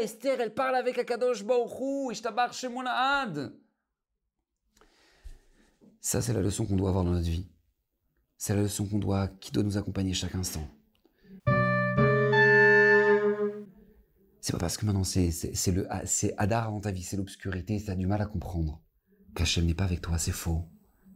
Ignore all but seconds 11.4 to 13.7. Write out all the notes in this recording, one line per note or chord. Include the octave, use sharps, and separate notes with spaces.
B2 F#3 D5
C3 G#3 A3 D5
A5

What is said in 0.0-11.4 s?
Esther, elle parle avec Akadosh Baruchou, Ishtabar Shemonahad. Ça, c'est la leçon qu'on doit avoir dans notre vie. C'est la leçon qu'on doit, qui doit nous accompagner chaque instant.